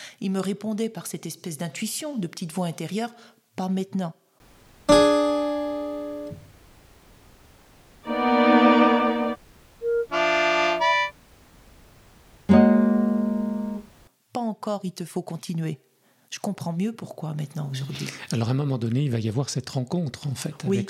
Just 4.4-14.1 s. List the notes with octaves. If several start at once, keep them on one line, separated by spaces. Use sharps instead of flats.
D4 G#4
A#3 B3 D#4 D5
A#4
F3 D4 F4 E5
D5 B5
G#3 A#3 F#4 C#5 D#5